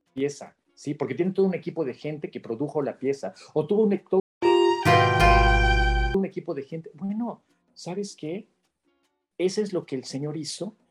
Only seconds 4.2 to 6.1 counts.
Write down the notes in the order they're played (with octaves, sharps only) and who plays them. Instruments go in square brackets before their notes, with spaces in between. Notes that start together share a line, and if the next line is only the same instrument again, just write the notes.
[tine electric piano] F4 G4 [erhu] A#5
[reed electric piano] G#2 E4 [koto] B2 F4 G4 [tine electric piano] D#3 [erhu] G5
[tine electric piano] G#1 [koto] G3 F4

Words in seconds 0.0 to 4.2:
pieza, ¿sí? Porque tiene todo un equipo de gente que produjo la pieza, o tuvo un, todo